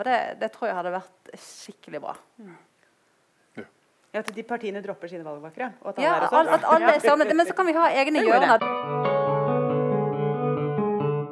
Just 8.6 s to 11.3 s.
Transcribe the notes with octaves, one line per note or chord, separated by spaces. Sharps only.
B3 D5
D3
G#3 C#5
D3
B3
D3
G#3
D3
B3
D3
G#3
D3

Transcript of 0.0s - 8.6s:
For det, det tror jeg hadde vært skikkelig bra. Mm. Ja, At de partiene dropper sine valgvakere? Ja, sånn? at alle er sammen. Men så kan vi ha egne hjørner.